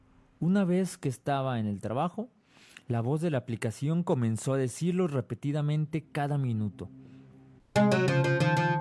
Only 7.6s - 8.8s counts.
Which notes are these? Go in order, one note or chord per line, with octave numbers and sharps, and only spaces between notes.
C3 G#3
F#3
C#3 F3
F3
D#3 F3
F3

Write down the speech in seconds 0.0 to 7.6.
una vez que estaba en el trabajo, la voz de la aplicación comenzó a decirlo repetidamente cada minuto.